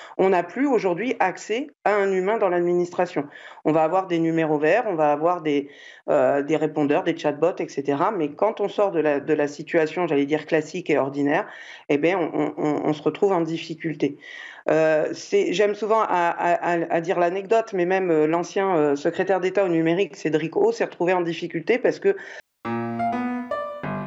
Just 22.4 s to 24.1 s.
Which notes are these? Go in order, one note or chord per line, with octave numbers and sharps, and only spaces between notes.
A#2
F5
B3
D5
G1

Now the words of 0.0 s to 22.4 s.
on n'a plus aujourd'hui accès à un humain dans l'administration. On va avoir des numéros verts, on va avoir des, euh, des répondeurs, des chatbots, etc. Mais quand on sort de la, de la situation, j'allais dire classique et ordinaire, eh ben on se retrouve en difficulté. Euh, J'aime souvent à, dire l'anecdote, mais même euh, l'ancien euh, secrétaire d'État au numérique, Cédric O, s'est retrouvé en difficulté parce que